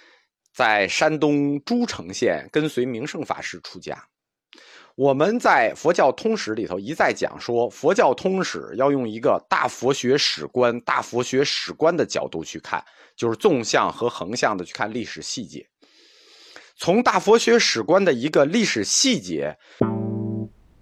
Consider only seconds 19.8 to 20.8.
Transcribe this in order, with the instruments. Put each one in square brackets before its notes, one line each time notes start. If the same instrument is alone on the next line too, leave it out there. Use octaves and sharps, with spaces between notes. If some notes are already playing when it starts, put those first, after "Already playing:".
[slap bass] A2 G3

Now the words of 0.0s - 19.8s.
在山东诸城县跟随明胜法师出家。我们在佛教通史里头一再讲说，佛教通史要用一个大佛学史观、大佛学史观的角度去看，就是纵向和横向的去看历史细节。从大佛学史观的一个历史细节。